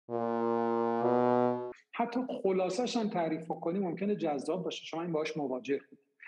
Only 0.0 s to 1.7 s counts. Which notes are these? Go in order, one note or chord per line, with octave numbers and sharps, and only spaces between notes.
A#2
B2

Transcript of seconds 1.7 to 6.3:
حتی خلاصش هم تعریف کنی ممکنه جذاب باشه. شما این باش مواجه بود